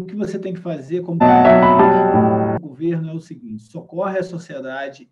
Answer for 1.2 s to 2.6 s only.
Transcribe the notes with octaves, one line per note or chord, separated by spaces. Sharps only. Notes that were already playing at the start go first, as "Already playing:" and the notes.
Already playing: B2 F#3 A5
F#5
F#3 E5
B5
G3 A5
A2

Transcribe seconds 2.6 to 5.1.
governo é o seguinte: socorre a sociedade